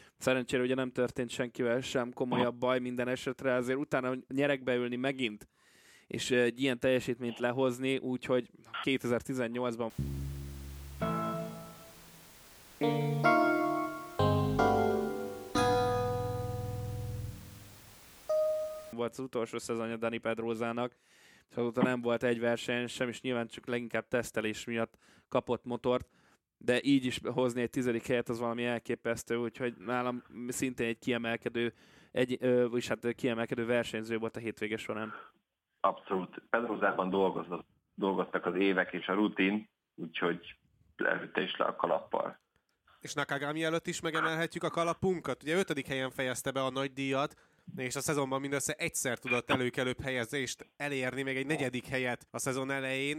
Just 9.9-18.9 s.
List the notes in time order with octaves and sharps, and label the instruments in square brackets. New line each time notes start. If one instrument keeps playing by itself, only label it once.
[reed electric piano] C#2
[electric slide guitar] A2 E3 E5
[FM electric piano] D3 A#3
D#4 F4 E5 F5 C#6
G1 G#3 C4 C5
A3 D4 F#4 G4 B4 F5
[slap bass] E1 G#2 D4 [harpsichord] B3 F5 G#5
[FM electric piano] D#5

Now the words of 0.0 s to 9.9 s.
Szerencsére ugye nem történt senkivel sem komolyabb baj minden esetre, azért utána nyerekbe ülni megint, és egy ilyen teljesítményt lehozni, úgyhogy 2018-ban